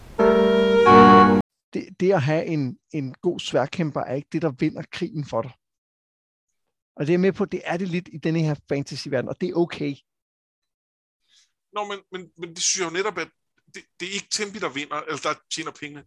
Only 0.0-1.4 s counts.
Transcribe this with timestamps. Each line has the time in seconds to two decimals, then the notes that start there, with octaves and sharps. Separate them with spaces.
0.19 G3 A3 A4 A#4
0.86 G2 A#2 F#4 G#5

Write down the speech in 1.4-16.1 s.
det, det at have en, en god sværkæmper er ikke det, der vinder krigen for dig. Og det er med på, det er det lidt i denne her fantasy-verden, og det er okay. Nå, men, men, men det synes jeg jo netop, at det, det er ikke Tempi, der vinder, eller der tjener pengene.